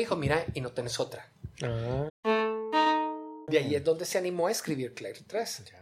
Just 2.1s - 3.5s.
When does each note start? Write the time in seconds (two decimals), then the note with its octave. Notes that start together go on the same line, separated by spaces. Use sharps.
2.25 A3
2.74 D#4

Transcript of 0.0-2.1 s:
dijo, mira, y no tenés otra. Ah.